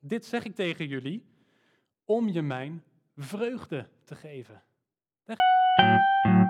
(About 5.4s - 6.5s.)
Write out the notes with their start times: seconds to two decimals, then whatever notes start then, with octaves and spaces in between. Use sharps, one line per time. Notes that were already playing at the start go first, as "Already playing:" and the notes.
Already playing: F#5
5.79 A2 F#3 G5
6.25 A2 F#3